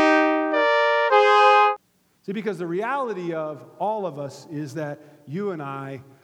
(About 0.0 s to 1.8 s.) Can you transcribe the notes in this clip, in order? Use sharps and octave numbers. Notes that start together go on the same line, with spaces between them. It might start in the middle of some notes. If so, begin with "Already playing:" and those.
Already playing: D#4 G4
A#4 D5
G#4 C5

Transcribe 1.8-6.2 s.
See, because the reality of all of us is that you and I